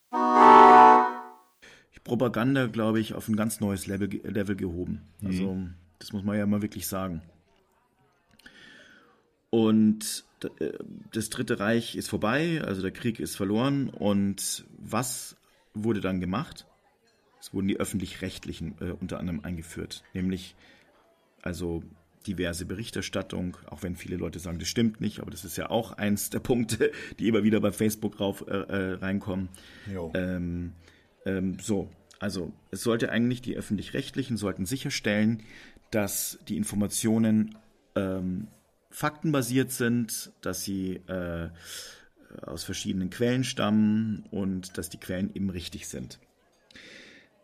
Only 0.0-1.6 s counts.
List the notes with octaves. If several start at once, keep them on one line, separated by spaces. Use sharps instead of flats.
B3 D#4 F#4
G#4
G4 A4
A4 B4